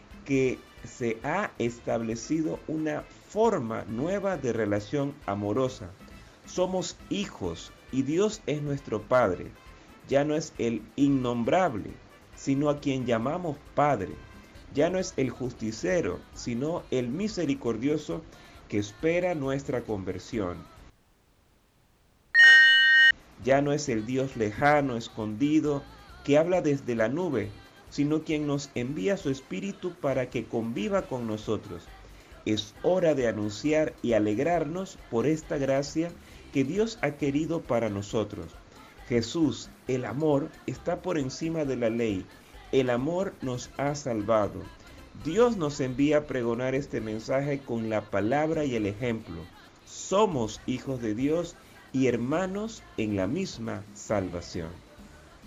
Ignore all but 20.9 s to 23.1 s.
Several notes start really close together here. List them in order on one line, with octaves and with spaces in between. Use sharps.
A#6 F#7 G6